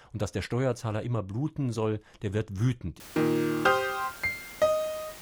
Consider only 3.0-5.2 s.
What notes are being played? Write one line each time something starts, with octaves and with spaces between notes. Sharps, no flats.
A#2 D#3
G4 C5 C6 D#6 F6 G6
C7
D#5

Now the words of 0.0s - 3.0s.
und dass der Steuerzahler immer bluten soll, der wird wütend.